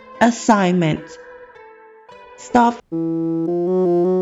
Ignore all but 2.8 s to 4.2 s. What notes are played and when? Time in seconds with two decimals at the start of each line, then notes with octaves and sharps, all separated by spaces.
2.92 E3
3.47 F3
3.67 F#3
3.85 F3
4.05 F#3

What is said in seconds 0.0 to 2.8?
assignment. Starve